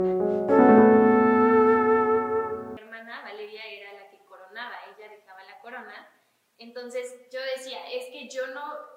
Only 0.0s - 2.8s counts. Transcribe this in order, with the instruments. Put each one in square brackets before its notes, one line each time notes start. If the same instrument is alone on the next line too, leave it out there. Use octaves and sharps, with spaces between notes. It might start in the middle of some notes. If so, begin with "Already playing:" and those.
Already playing: [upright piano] F#3
G#3
[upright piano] C#4 [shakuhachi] A4
[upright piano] B3
A3
B3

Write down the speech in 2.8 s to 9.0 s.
hermana Valeria era la que coronaba, ella dejaba la corona entonces yo decía, es que yo no,